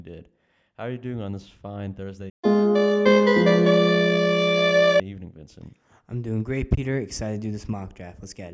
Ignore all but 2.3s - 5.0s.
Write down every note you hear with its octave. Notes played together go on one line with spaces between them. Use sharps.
G#3 F4
D5
G#3 C5
B4
F3
D5
D5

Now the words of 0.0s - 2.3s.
did. How are you doing on this fine Thursday